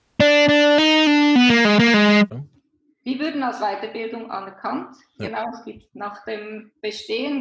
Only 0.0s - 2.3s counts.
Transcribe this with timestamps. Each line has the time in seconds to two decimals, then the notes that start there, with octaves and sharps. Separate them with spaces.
0.20 D4
0.49 D4
0.78 D#4
1.07 D4
1.36 B3
1.50 A#3
1.65 G#3
1.79 A#3
1.94 G#3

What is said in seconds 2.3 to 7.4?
ja? Die würden als Weiterbildung anerkannt. Ja. Genau, es gibt nach dem Bestehen